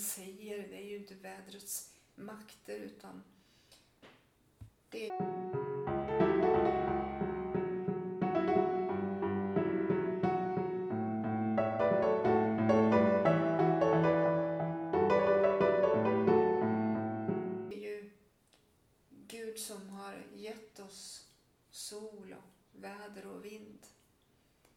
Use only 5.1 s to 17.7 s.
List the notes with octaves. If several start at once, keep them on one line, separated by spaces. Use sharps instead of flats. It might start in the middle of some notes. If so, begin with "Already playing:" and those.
Already playing: F#4
F#3
C#3
C#2
A4
F#3 E4 G4
F#4 A4
C#2
F#4
C#2
F#3
F#3
F#3
F#3 F#4
E4
F#4
F#3
G2
G2
F#3 E4
F#3
F#3 F#4
F#3
A2
A2
A2 C#5 E5
B4 D5
F#3
A4 C#5
A2 F#4 A4
A2
A4 C#5
G2 B4 D5
E3 C#5 E5
E3 F#4
A4 C#5
E3
B4 D5
E3
E3
G2 F#4 A4
B4 D5
C#5
G3 B4 D5
C#5 E5
F#3 B4 D5
A4 C#5
A2
G4 B4
F#3 F#4 A4
A2
A2
F#3